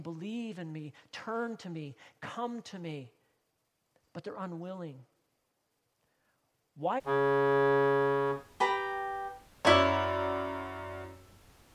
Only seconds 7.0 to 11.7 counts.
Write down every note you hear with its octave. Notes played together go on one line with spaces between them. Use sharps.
C#3
G4 B4 G5 A#5
F#2 E4 C#5 D5 E6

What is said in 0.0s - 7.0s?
Believe in me, turn to me, come to me. But they're unwilling. Why